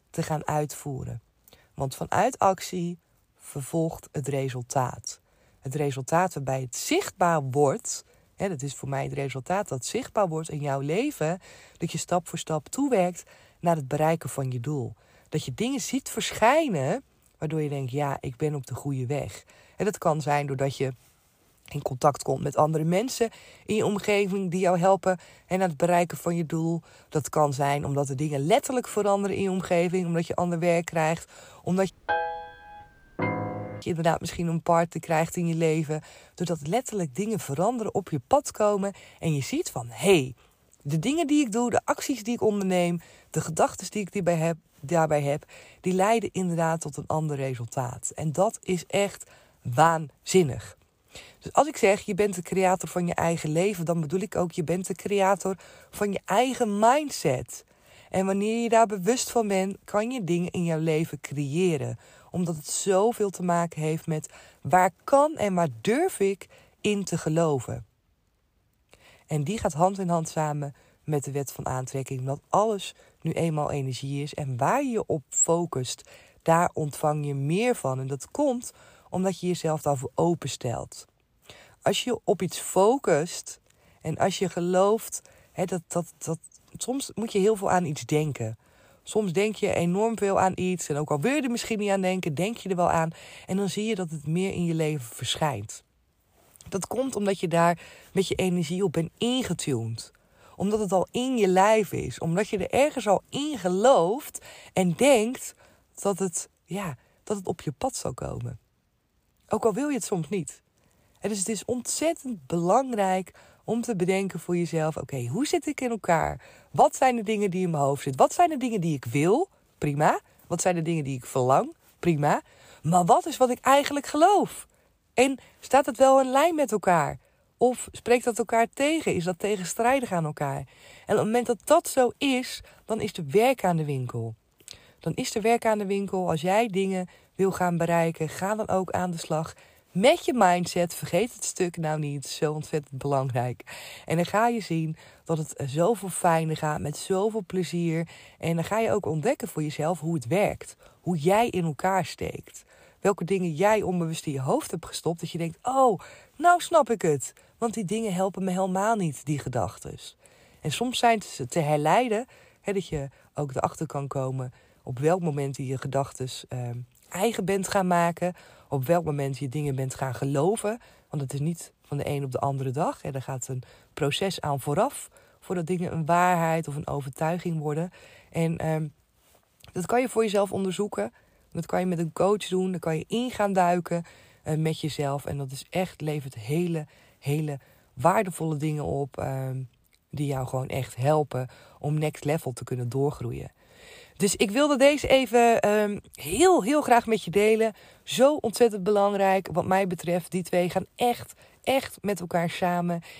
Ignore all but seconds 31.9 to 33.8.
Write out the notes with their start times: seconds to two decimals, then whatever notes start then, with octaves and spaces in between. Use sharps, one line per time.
32.09 B4 E5 G#5 G6
33.19 A1 G#2 B5 C7